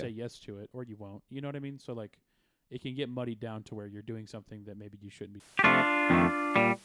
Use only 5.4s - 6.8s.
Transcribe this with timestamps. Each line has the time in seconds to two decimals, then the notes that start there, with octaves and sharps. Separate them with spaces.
5.59 G4
5.64 C3 F3 A3 D4 F4
6.10 F2 D#3 A3
6.56 A#2 G3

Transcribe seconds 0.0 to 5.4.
say yes to it, or you won't. You know what I mean? So like, it can get muddied down to where you're doing something that maybe you shouldn't be